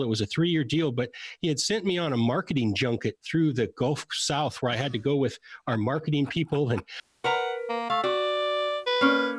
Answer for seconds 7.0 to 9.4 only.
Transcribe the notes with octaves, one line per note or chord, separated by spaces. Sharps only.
A#4 B4 F#5 A#5
A#3
A3 F5
F#4 D5
B4
A#3 C#4